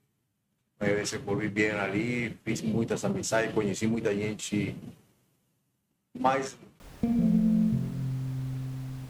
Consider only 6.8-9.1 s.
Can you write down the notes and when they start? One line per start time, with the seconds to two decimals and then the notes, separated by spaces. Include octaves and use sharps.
7.03 A#3
7.18 F3 A3
7.72 C3